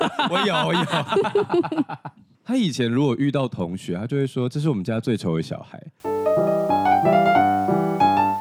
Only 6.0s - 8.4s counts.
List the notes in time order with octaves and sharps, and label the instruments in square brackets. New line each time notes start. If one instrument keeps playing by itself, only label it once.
[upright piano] G2 A4
D#5
E3 G3
D#5
G2 G#5
F#5
G5
E3 G3 E5
F5
F5
G2 F#5
E3 G3
G2 G#5
A5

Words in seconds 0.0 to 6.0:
我有，我有。他以前如果遇到同学，他就会说：“这是我们家最丑的小孩。”